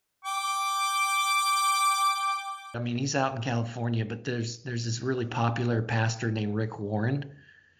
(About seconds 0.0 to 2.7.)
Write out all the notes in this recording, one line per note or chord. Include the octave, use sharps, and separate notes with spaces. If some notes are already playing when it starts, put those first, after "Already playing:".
G5 D6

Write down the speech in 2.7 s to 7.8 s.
I mean, he's out in California, but there's there's this really popular pastor named Rick Warren,